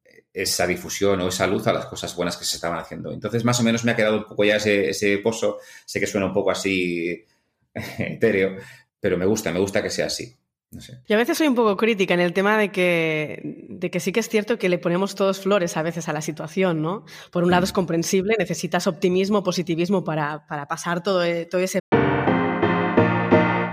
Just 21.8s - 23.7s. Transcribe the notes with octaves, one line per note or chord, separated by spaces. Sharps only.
F1 D#2 D3 G3 A#3
A#1 G#2 F3 C4
A#1 G#2 F3 C4
A#1 A#2 F3 A#3 D#4
A#1 A#2 F3 A#3 D#4